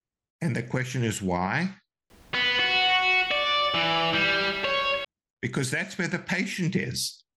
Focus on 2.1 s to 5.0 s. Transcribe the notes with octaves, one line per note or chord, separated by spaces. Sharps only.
B3
F#4
D5
E3
G3
C#5